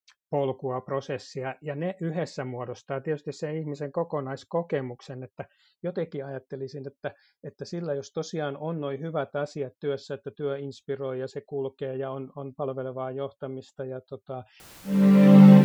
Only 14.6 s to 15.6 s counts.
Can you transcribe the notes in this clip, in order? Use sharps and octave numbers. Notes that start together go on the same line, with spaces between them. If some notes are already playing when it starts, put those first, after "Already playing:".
D3 G3 C4
D4 F#4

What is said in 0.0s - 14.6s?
polkua, prosessia, ja ne yhdessä muodostaa tietysti sen ihmisen kokonaiskokemuksen, että jotenkin ajattelisin, että, että sillä jos tosiaan on noin hyvät asiat työssä, että työ inspiroi ja se kulkee ja on, on palvelevaa johtamista ja tota,